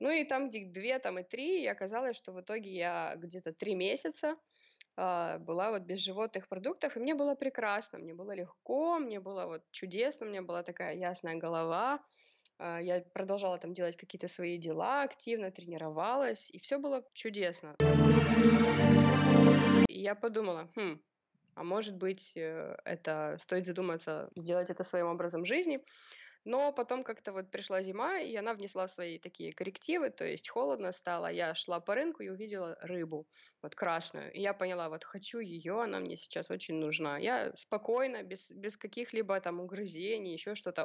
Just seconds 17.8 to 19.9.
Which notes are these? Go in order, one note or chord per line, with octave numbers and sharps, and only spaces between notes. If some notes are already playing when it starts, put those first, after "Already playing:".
Already playing: E2 D3 A3 A4
A#3 A#4
A#3 A#4
G2 D3 G3 A#3 D4 D5
C4 C5
A#3 A#4